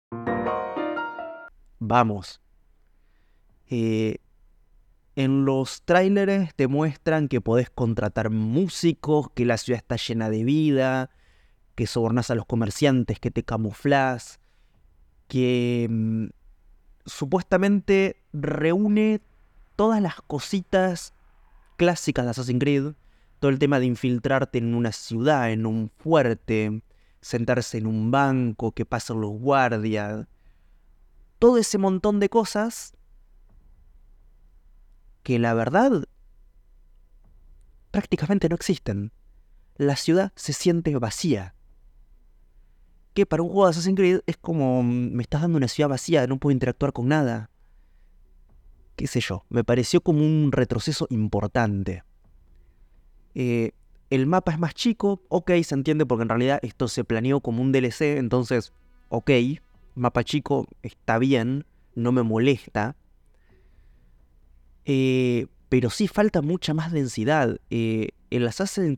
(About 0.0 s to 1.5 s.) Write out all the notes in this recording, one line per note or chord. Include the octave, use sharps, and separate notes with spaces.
A#2
A#1 G2 A#2 A#3 B4 A#6
A#4 C5 D#5 F#5 C6 C#6
D#4 F4 D5
A#5 F6
E5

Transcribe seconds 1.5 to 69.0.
vamos. Eh, en los trailers te muestran que podés contratar músicos, que la ciudad está llena de vida, que sobornás a los comerciantes, que te camuflas, que mm, supuestamente reúne todas las cositas clásicas de Assassin's Creed, todo el tema de infiltrarte en una ciudad, en un fuerte, sentarse en un banco, que pasen los guardias, todo ese montón de cosas que la verdad prácticamente no existen. La ciudad se siente vacía que para un juego de Assassin's Creed es como mm, me estás dando una ciudad vacía, no puedo interactuar con nada. Qué sé yo, me pareció como un retroceso importante. Eh, el mapa es más chico, ok, se entiende porque en realidad esto se planeó como un DLC, entonces, ok, mapa chico está bien, no me molesta. Eh, pero sí falta mucha más densidad. Eh, el Assassin's